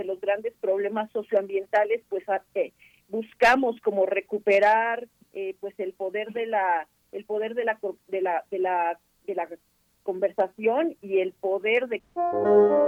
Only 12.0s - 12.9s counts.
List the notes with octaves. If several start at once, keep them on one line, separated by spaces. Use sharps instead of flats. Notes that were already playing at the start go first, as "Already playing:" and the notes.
F4
G#2
G#3
D4